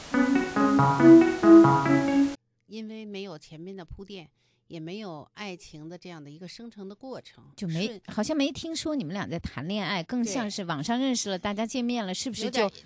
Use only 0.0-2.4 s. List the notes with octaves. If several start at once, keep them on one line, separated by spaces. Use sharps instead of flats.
B3 C#4
F#4
G#3 C#4
C#3
B3 E4
F#4
G#3 E4
C#3
C#4 E4
C#5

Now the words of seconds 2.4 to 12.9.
因为没有前面的铺垫，也没有爱情的这样的一个生成的过程，就没好像没听说你们俩在谈恋爱，更像是网上认识了，大家见面了，是不是就